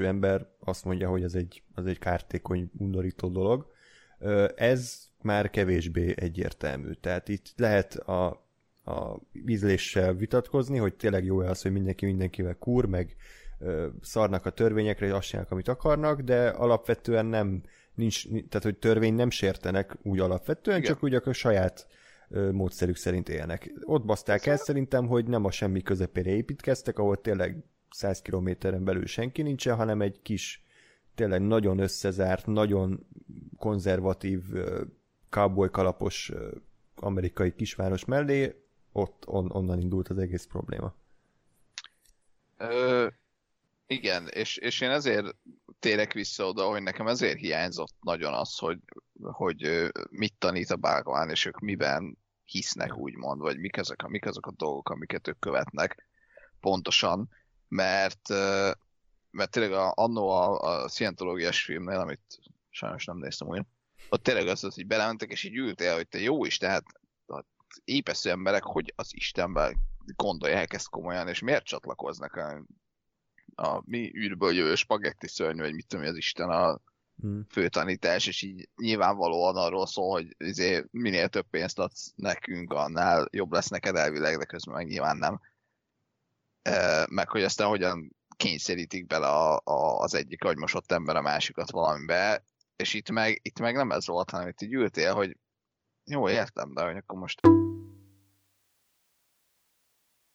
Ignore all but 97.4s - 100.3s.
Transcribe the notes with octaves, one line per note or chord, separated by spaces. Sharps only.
G2 E4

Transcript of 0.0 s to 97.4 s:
ember azt mondja, hogy ez egy, az egy kártékony, undorító dolog. Ez már kevésbé egyértelmű. Tehát itt lehet a, a ízléssel vitatkozni, hogy tényleg jó az, hogy mindenki mindenkivel kur, meg ö, szarnak a törvényekre, és azt csinálnak, amit akarnak, de alapvetően nem, nincs, tehát hogy törvény nem sértenek úgy alapvetően, Igen. csak úgy a saját ö, módszerük szerint élnek. Ott baszták el szerintem, hogy nem a semmi közepére építkeztek, ahol tényleg 100 kilométeren belül senki nincsen, hanem egy kis, tényleg nagyon összezárt, nagyon konzervatív, cowboy kalapos amerikai kisváros mellé, ott on, onnan indult az egész probléma. Ö, igen, és, és én ezért térek vissza oda, hogy nekem ezért hiányzott nagyon az, hogy, hogy mit tanít a Bhagwan, és ők miben hisznek, úgymond, vagy mik azok, mik azok a dolgok, amiket ők követnek pontosan, mert, mert tényleg a, annó a, a szientológiás filmnél, amit sajnos nem néztem újra, ott tényleg az, hogy belementek, és így ültél, hogy te jó is, tehát épesző emberek, hogy az Istenben gondolják ezt komolyan, és miért csatlakoznak a, a mi űrből jövő spagetti szörnyű, vagy mit tudom, az Isten a hmm. főtanítás, és így nyilvánvalóan arról szól, hogy izé, minél több pénzt adsz nekünk, annál jobb lesz neked elvileg, de közben meg nyilván nem. E, meg hogy aztán hogyan kényszerítik bele a, a, az egyik agymosott ember a másikat valamibe, és itt meg, itt meg nem ez volt, hanem itt így ültél, hogy jó, értem, de hogy akkor most